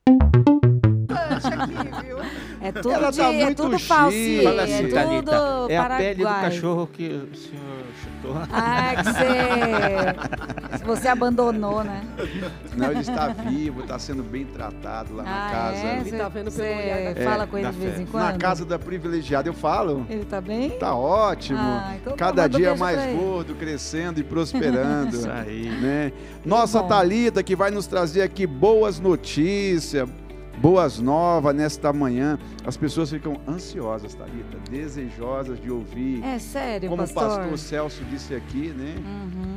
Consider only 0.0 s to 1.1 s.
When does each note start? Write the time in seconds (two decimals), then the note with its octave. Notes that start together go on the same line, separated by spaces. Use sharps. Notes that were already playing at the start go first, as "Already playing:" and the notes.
0.07 C4
0.20 D2
0.34 B2
0.47 D4
0.63 B2
0.83 A2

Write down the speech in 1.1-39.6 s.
Lanche aqui, viu? É tudo, Ela de, tá é muito tudo chique. falsinho, é assim, tudo é a pele do cachorro que o senhor chutou. Ah, que você, você abandonou, né? Não, ele está vivo, está sendo bem tratado lá na ah, casa. é? Ele tá vendo pelo olhar da fala fé. com ele de vez fé. em quando? Na casa da privilegiada, eu falo. Ele tá bem? Tá ótimo. Ah, então tá, Cada um dia mais gordo, crescendo e prosperando. Isso aí. né? Nossa bom. Thalita que vai nos trazer aqui boas notícias, boas novas nesta manhã. As pessoas ficam ansiosas, Thalita, desejosas de ouvir. É sério, Como pastor? o pastor Celso disse aqui, né? Uhum.